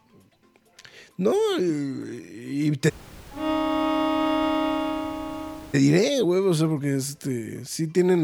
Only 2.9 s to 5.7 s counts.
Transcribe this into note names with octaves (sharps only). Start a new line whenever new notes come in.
C#4 D#4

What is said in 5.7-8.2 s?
diré, güey, o sea, porque este, sí tienen